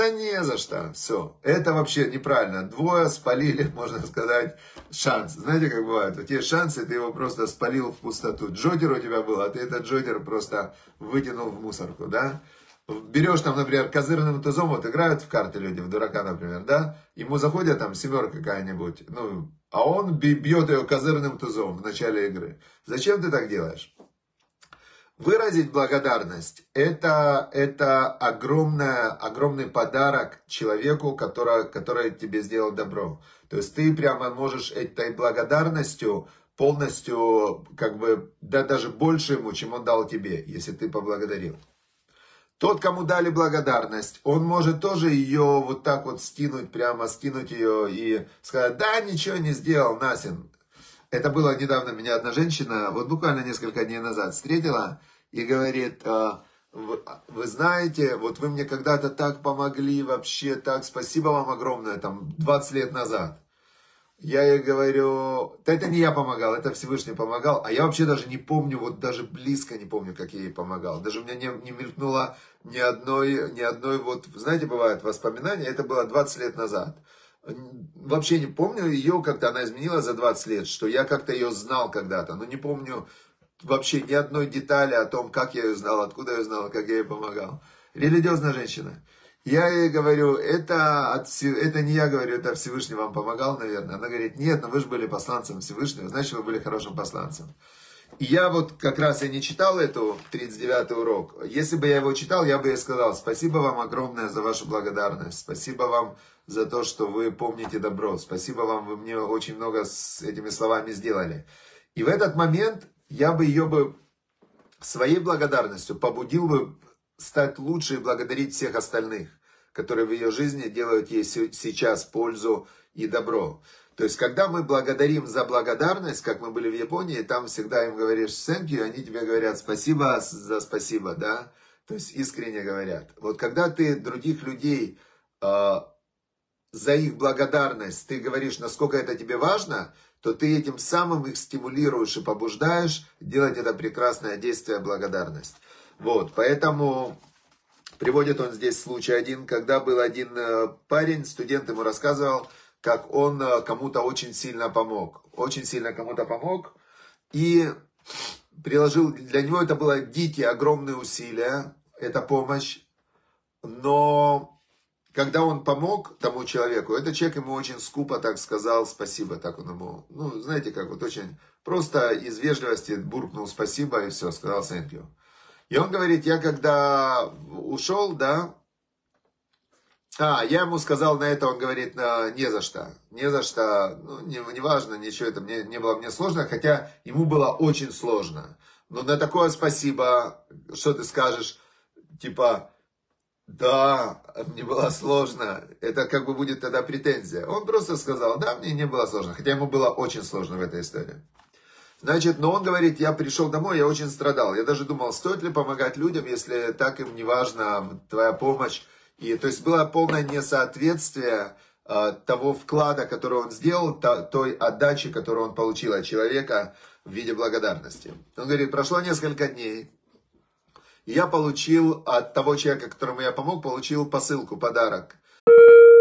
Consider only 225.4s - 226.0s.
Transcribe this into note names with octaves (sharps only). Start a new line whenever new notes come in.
A#4
A#4
A#4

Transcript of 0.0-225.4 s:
Да не за что, все. Это вообще неправильно. Двое спалили, можно сказать, шанс. Знаете, как бывает? У тебя шансы, ты его просто спалил в пустоту. Джокер у тебя был, а ты этот джокер просто вытянул в мусорку, да? берешь там, например, козырным тузом, вот играют в карты люди, в дурака, например, да, ему заходит там семерка какая-нибудь, ну, а он бьет ее козырным тузом в начале игры. Зачем ты так делаешь? Выразить благодарность– это, это огромная, огромный подарок человеку, который, который тебе сделал добро. То есть ты прямо можешь этой благодарностью полностью, как бы, да даже больше ему, чем он дал тебе, если ты поблагодарил. Тот, кому дали благодарность, он может тоже ее вот так вот стянуть, прямо стянуть ее и сказать, да, ничего не сделал, Насин. Это было недавно, меня одна женщина, вот буквально несколько дней назад встретила и говорит, «А, вы знаете, вот вы мне когда-то так помогли, вообще так, спасибо вам огромное, там, 20 лет назад. Я ей говорю, да это не я помогал, это Всевышний помогал, а я вообще даже не помню, вот даже близко не помню, как я ей помогал. Даже у меня не, не мелькнуло ни одной, ни одной вот, знаете, бывают воспоминания, это было 20 лет назад. Вообще не помню ее, как-то она изменила за 20 лет, что я как-то ее знал когда-то, но не помню вообще ни одной детали о том, как я ее знал, откуда я ее знал, как я ей помогал. Религиозная женщина. Я ей говорю, это, от, это не я говорю, это Всевышний вам помогал, наверное. Она говорит, нет, но вы же были посланцем Всевышнего, значит, вы были хорошим посланцем. И я вот как раз я не читал эту 39 урок. Если бы я его читал, я бы ей сказал, спасибо вам огромное за вашу благодарность. Спасибо вам за то, что вы помните добро. Спасибо вам, вы мне очень много с этими словами сделали. И в этот момент я бы ее бы своей благодарностью побудил бы стать лучше и благодарить всех остальных, которые в ее жизни делают ей сейчас пользу и добро. То есть, когда мы благодарим за благодарность, как мы были в Японии, там всегда им говоришь thank you, они тебе говорят спасибо за спасибо, да? То есть, искренне говорят. Вот когда ты других людей э, за их благодарность, ты говоришь, насколько это тебе важно, то ты этим самым их стимулируешь и побуждаешь делать это прекрасное действие благодарность. Вот, поэтому приводит он здесь случай один, когда был один э, парень, студент ему рассказывал, как он э, кому-то очень сильно помог. Очень сильно кому-то помог. И приложил, для него это было дикие, огромные усилия, эта помощь. Но когда он помог тому человеку, этот человек ему очень скупо так сказал спасибо, так он ему, ну, знаете, как вот очень просто из вежливости буркнул спасибо и все, сказал thank you. И он говорит, я когда ушел, да, а, я ему сказал на это, он говорит, не за что, не за что, ну, не, не важно, ничего это мне, не было мне сложно, хотя ему было очень сложно. Но на такое спасибо, что ты скажешь, типа, да, мне было сложно, это как бы будет тогда претензия. Он просто сказал, да, мне не было сложно, хотя ему было очень сложно в этой истории. Значит, но он говорит, я пришел домой, я очень страдал. Я даже думал, стоит ли помогать людям, если так им не важна твоя помощь. И то есть было полное несоответствие э, того вклада, который он сделал, то, той отдачи, которую он получил от человека в виде благодарности. Он говорит, прошло несколько дней, и я получил от того человека, которому я помог, получил посылку, подарок